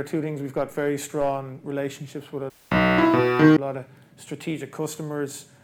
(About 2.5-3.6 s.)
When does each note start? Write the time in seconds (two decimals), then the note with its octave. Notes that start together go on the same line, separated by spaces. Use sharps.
2.71 B1
2.98 E4
3.13 B2
3.39 D#3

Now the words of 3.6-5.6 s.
lot of strategic customers,